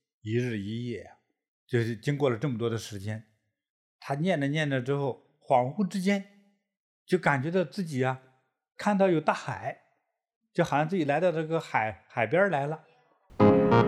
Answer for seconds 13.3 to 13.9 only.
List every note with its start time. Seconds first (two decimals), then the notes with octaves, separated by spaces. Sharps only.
13.39 F2 G#2 C#3 F3 G#3 C4
13.72 A#2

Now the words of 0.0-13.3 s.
一日一夜啊，就是经过了这么多的时间，他念着念着之后，恍惚之间就感觉到自己啊，看到有大海，就好像自己来到这个海海边来了。